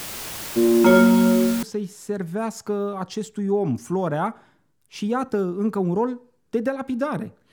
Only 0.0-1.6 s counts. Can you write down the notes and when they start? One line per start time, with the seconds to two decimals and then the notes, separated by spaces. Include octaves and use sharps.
0.55 A#2
0.84 F#3 A#3 C#5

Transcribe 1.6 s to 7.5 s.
să-i servească acestui om, Florea, și iată încă un rol de delapidare.